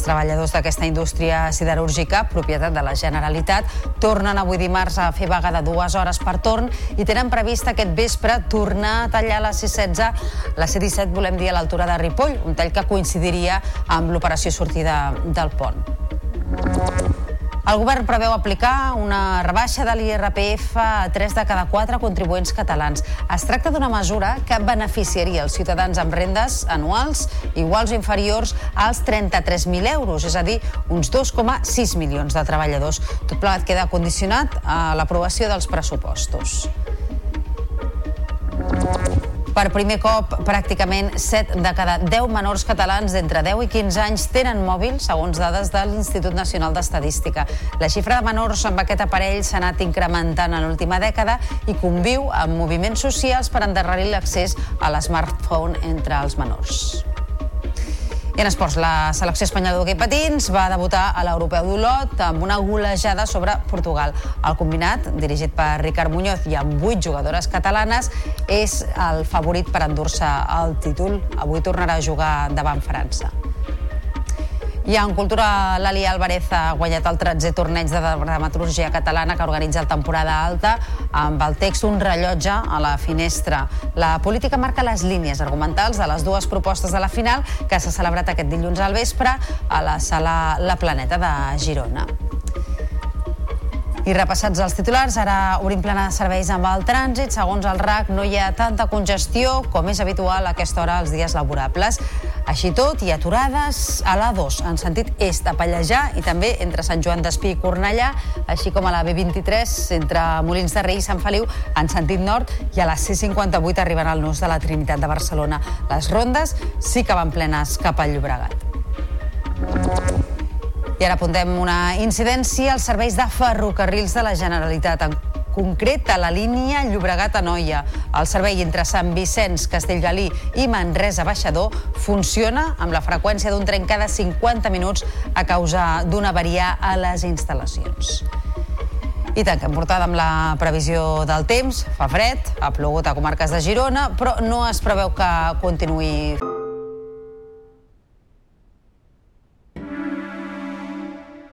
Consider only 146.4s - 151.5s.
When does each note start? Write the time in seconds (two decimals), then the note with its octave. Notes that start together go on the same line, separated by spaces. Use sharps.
146.41 C3 A4 D#6
149.76 G3 C#4 D4 E4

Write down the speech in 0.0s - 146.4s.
treballadors d'aquesta indústria siderúrgica, propietat de la Generalitat, tornen avui dimarts a fer vaga de dues hores per torn i tenen previst aquest vespre tornar a tallar la C-16, la C-17 volem dir a l'altura de Ripoll, un tall que coincidiria amb l'operació sortida del pont. El govern preveu aplicar una rebaixa de l'IRPF a 3 de cada 4 contribuents catalans. Es tracta d'una mesura que beneficiaria els ciutadans amb rendes anuals iguals o inferiors als 33.000 euros, és a dir, uns 2,6 milions de treballadors. Tot plegat queda condicionat a l'aprovació dels pressupostos. Per primer cop, pràcticament 7 de cada 10 menors catalans d'entre 10 i 15 anys tenen mòbil, segons dades de l'Institut Nacional d'Estadística. La xifra de menors amb aquest aparell s'ha anat incrementant en l'última dècada i conviu amb moviments socials per endarrerir l'accés a l'smartphone entre els menors. I en esports, la selecció espanyola d'hoquei patins va debutar a l'Europeu d'Olot amb una golejada sobre Portugal. El combinat, dirigit per Ricard Muñoz i amb vuit jugadores catalanes, és el favorit per endur-se el títol. Avui tornarà a jugar davant França. I en cultura, l'Ali Álvarez ha guanyat el 13è torneig de dramaturgia catalana que organitza el temporada alta amb el text Un rellotge a la finestra. La política marca les línies argumentals de les dues propostes de la final que s'ha celebrat aquest dilluns al vespre a la sala La Planeta de Girona. I repassats els titulars, ara obrim plena de serveis amb el trànsit. Segons el RAC, no hi ha tanta congestió com és habitual a aquesta hora als dies laborables. Així tot, hi ha aturades a l'A2, en sentit est a Pallejà i també entre Sant Joan d'Espí i Cornellà, així com a la B23 entre Molins de Rei i Sant Feliu en sentit nord i a la C58 arribant al nus de la Trinitat de Barcelona. Les rondes sí que van plenes cap al Llobregat. I ara apuntem una incidència als serveis de ferrocarrils de la Generalitat, en concret a la línia Llobregat-Anoia. El servei entre Sant Vicenç, Castellgalí i Manresa Baixador funciona amb la freqüència d'un tren cada 50 minuts a causa d'una avaria a les instal·lacions. I tanquem portada amb la previsió del temps. Fa fred, ha plogut a comarques de Girona, però no es preveu que continuï